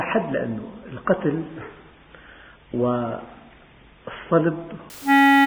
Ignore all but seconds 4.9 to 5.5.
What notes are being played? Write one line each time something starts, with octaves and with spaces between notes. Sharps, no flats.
C#4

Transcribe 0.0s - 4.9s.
حد لأنه القتل والصلب